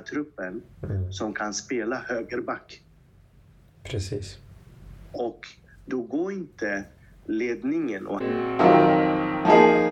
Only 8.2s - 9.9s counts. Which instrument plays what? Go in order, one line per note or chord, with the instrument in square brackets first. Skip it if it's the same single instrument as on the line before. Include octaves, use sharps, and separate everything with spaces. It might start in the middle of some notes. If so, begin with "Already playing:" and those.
Already playing: [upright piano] A#2 G#3 C4 F#4
F2 D#3 F#3 C4 F4
F3 A#3 D#4 G#4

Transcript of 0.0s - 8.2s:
truppen mm. som kan spela högerback. Precis. Och då går inte ledningen och